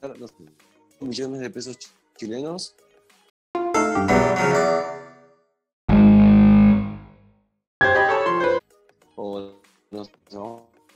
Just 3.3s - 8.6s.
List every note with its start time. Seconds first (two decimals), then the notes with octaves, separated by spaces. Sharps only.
3.55 F4
3.74 A3 D#4 A4 F5
3.95 G2 G4
4.08 B1 E2 F#3 G3 B3 B5
4.36 C#3 F3 F#3
4.51 E2 D5
5.89 G#1 G#3
7.81 G4 C5 G#6
7.95 G4 D#5 B5
8.09 A4 C#5 A5
8.26 F3 C6
8.40 B4 C5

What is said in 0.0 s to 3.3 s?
no sé, millones de pesos chilenos